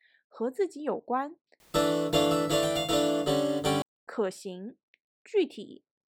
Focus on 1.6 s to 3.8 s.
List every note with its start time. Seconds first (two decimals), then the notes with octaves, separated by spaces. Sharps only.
1.74 E3 A3 D4 E5
2.13 E3 A3 D4 F5
2.31 E5
2.50 E3 A3 D4 F5
2.63 G5
2.76 F5
2.89 E3 A3 D4 F5
3.26 D3 G3 C#4
3.64 D3 G3 C#4 G5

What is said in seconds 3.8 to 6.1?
可行、具体、